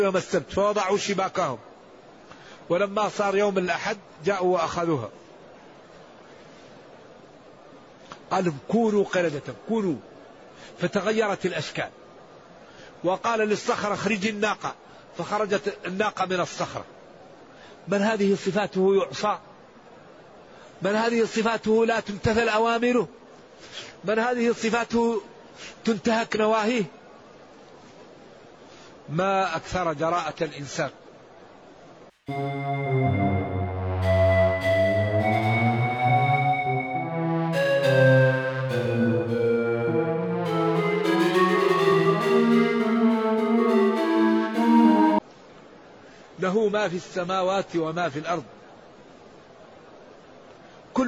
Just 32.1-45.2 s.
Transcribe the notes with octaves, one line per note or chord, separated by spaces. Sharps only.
C#3 F5
C3
G2
F#2
F#2
E5
G2 E5
G#2
A2 F#5
F5
F#5
A#2
B2
C#3
C3
E3
C#3 C#5
C3 C5
A#2 B4
A#2
A2
A#2
A#2 A#4
E3
F3
E3 A4
F3 G#4
F#3 E4
F4
F#4
G#4
E3
F3 G4
F#4
E3 G4
E3
G#3
A#3 G4
G#4
A3 A4
A#3
A3
A4
A#3 G#4
F#4
A3 G4
E4
A#3 D#4
G#3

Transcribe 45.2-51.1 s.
له ما في السماوات وما في الأرض. كل